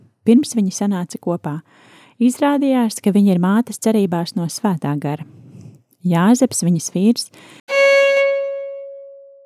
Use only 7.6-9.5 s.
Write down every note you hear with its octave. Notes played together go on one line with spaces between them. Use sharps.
C#5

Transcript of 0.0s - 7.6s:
Pirms viņi sanāca kopā– Izrādījās, ka viņa ir mātes cerībās no svētā gara. Jāzeps, viņas vīrs,